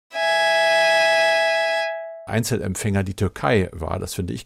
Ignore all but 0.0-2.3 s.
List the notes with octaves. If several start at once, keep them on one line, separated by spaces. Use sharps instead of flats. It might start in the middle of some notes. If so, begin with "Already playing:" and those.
E5 G#5